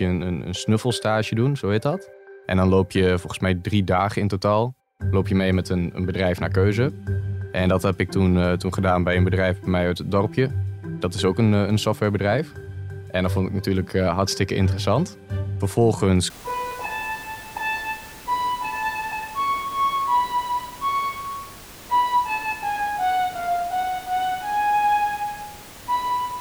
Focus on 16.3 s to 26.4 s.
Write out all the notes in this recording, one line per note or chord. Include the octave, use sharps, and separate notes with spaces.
B4
A5
A5
B5
A5
C#6
C#6
B5
C#6
B5
A5
G#5
F#5
F5
F#5
F#5
G#5
B5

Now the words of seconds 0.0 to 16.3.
een, een, een snuffelstage doen, zo heet dat. En dan loop je volgens mij drie dagen in totaal. Loop je mee met een, een bedrijf naar keuze. En dat heb ik toen, uh, toen gedaan bij een bedrijf bij mij uit het dorpje. Dat is ook een, een softwarebedrijf. En dat vond ik natuurlijk uh, hartstikke interessant. Vervolgens